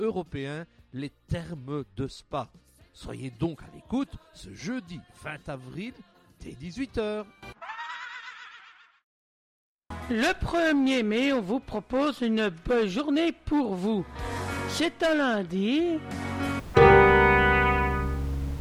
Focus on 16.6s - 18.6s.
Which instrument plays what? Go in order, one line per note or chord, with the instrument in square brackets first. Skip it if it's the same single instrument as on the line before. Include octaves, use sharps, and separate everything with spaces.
[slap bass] C#2 [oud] G3 [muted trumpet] B3 [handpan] A#4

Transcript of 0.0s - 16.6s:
européens, les Thermes de Spa. Soyez donc à l'écoute ce jeudi 20 avril dès 18h. Le 1er mai, on vous propose une bonne journée pour vous. C'est un lundi